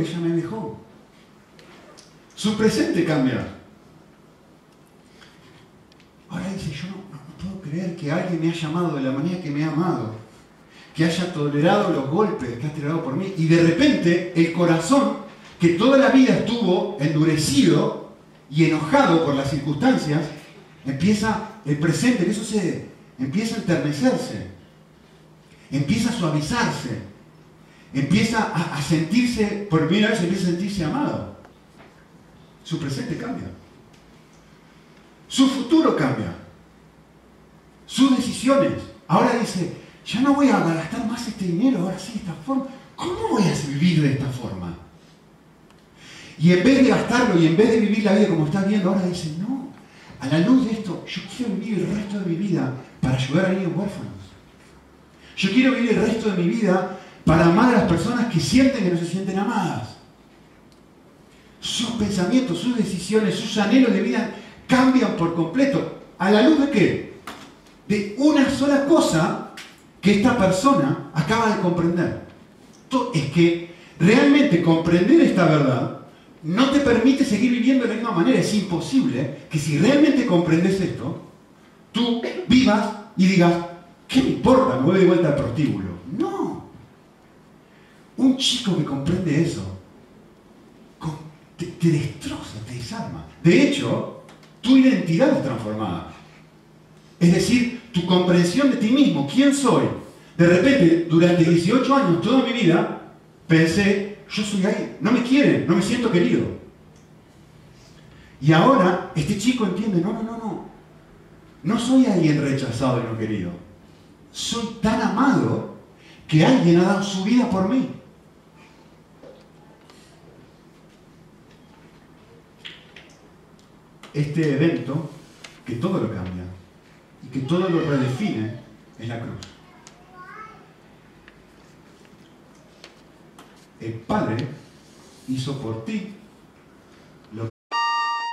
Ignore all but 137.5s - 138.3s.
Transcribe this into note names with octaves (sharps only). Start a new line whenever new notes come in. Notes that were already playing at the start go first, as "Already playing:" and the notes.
A#5 D6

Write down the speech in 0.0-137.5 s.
ella me dejó. Su presente cambia. Ahora dice, yo no, puedo creer que alguien me haya llamado de la manera que me ha amado, que haya tolerado los golpes que ha tirado por mí, y de repente el corazón, que toda la vida estuvo endurecido y enojado por las circunstancias, empieza, el presente, ¿qué sucede? Empieza a enternecerse, empieza a suavizarse, empieza a, a sentirse, por primera vez empieza a sentirse amado. Su presente cambia. Su futuro cambia. Sus decisiones. Ahora dice, ya no voy a gastar más este dinero, ahora sí, de esta forma. ¿Cómo voy a vivir de esta forma? Y en vez de gastarlo y en vez de vivir la vida como estás viendo, ahora dice, no, a la luz de esto, yo quiero vivir el resto de mi vida para ayudar a niños huérfanos. Yo quiero vivir el resto de mi vida para amar a las personas que sienten que no se sienten amadas. Sus pensamientos, sus decisiones, sus anhelos de vida cambian por completo. ¿A la luz de qué? De una sola cosa que esta persona acaba de comprender. Es que realmente comprender esta verdad no te permite seguir viviendo de la misma manera. Es imposible que si realmente comprendes esto, tú vivas y digas, ¿qué me importa? Me voy de vuelta al prostíbulo. No. Un chico que comprende eso te, te destroza, te desarma. De hecho, tu identidad es transformada. Es decir, tu comprensión de ti mismo, quién soy. De repente, durante 18 años, toda mi vida, pensé, yo soy ahí, no me quieren, no me siento querido. Y ahora este chico entiende, no, no, no, no. No soy alguien rechazado y no querido. Soy tan amado que alguien ha dado su vida por mí. Este evento que todo lo cambia y que todo lo redefine es la cruz. El padre hizo por ti lo